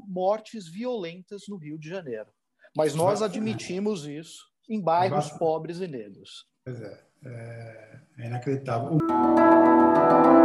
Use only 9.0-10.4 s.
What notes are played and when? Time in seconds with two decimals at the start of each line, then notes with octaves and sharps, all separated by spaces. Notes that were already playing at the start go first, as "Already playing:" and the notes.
Already playing: E4
9.09 B2
9.23 D4
9.37 B2 E4
9.51 D4
9.65 B3
9.80 B2
9.95 E3 D4
10.10 C4 D4
10.24 C4 E4